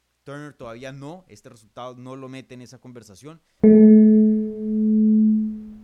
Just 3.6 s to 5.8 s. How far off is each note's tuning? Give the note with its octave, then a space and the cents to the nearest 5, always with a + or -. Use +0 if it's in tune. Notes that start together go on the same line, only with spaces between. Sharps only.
A3 -35